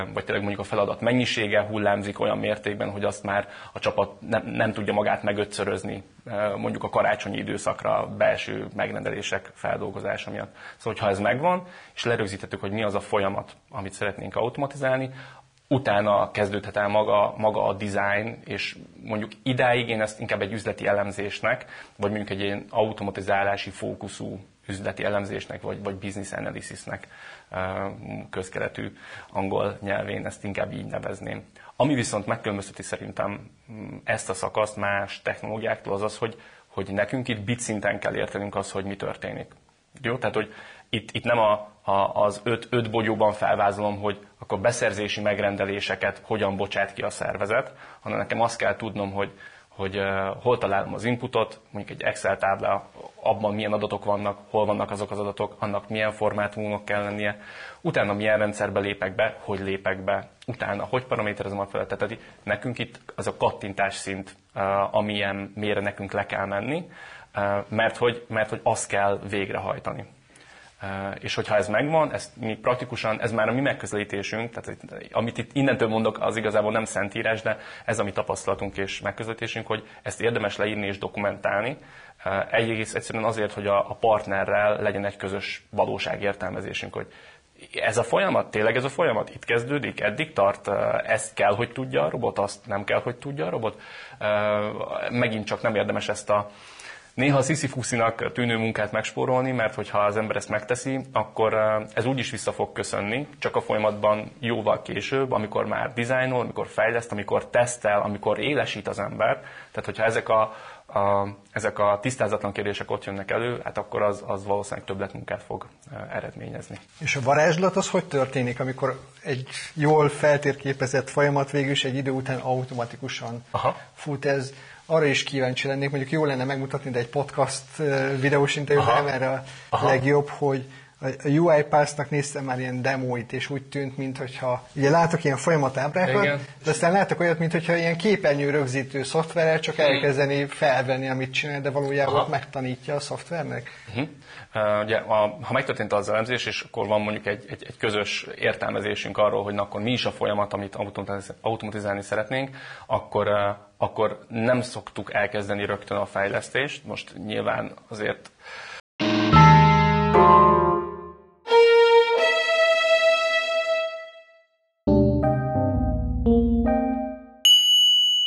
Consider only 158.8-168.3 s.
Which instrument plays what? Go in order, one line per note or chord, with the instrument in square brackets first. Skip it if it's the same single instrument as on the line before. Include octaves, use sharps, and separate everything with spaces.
[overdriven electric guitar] A2 D#4
[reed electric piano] D#2 A5 [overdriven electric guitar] G#3 [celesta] E6 C7
[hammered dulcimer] F3 G3 [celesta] F#4 G#4
[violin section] A#4
E5
[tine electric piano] D2 B2 [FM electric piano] G#3 D4 G4
[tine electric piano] C3 [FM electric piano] D#5 G5
[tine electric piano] G2 C4 D4
A1 D2 B3
[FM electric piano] A#3
[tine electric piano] C4 D#5 G5
[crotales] F#7